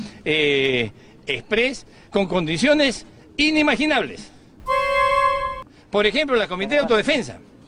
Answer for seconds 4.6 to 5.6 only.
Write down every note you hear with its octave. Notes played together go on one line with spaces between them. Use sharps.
C5 C#5 C6 C#6